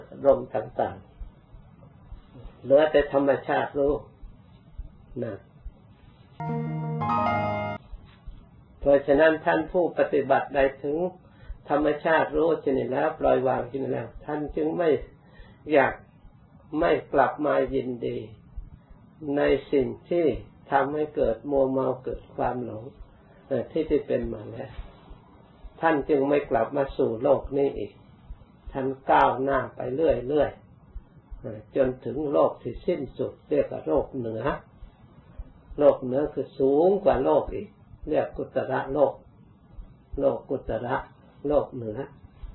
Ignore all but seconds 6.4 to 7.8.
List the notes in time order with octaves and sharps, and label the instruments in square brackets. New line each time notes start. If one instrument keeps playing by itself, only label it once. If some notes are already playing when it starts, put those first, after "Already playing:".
Already playing: [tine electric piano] D#3 [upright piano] F5 A#5
[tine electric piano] A#3
D#3
A#3
[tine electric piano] G#2 [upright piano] G#5 C6
[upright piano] A#5 D#6
[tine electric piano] G#2 [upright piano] D#5 G#5
[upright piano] F5
[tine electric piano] G#2
G#2